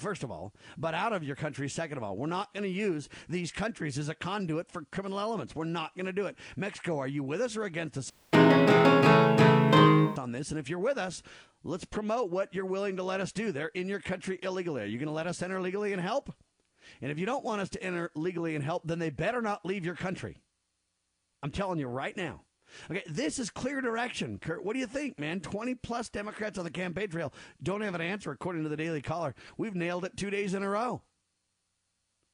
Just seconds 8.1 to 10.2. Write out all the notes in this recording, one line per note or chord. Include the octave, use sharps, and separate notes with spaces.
C3 E3 G#3 D#4
C#4
C3 E3 G#3 C4
C#4
C#3 E3 A3 C#4
C#3 E3 A3
D#3 G#3 C5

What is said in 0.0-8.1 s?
first of all, but out of your country, second of all. We're not going to use these countries as a conduit for criminal elements. We're not going to do it. Mexico, are you with us or against us